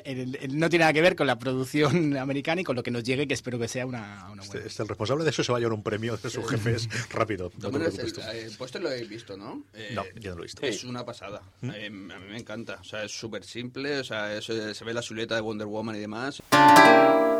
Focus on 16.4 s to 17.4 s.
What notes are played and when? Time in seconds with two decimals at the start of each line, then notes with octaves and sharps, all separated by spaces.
16.52 C#3 D4 F4
16.68 C#3
16.76 E4 G4
16.85 A#3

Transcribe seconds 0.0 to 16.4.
no tiene nada que ver con la producción americana y con lo que nos llegue, que espero que sea una, una buena. Este, el responsable de eso se va a llevar un premio de sus jefes rápido. No el, póster lo habéis visto, ¿no? no, yo no lo he visto. Es una pasada. ¿Mm? Eh, a mí me encanta. O sea, es súper simple. O sea, se ve la silueta de Wonder Woman y demás.